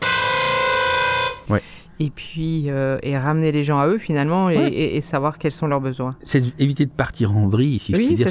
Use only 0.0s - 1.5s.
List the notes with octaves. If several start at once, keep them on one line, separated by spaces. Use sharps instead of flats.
B4 C5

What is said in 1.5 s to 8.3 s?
Ouais. Et puis euh, et ramener les gens à eux finalement et, et, savoir quels sont leurs besoins. C'est éviter de partir en vrille, si oui, je puis dire.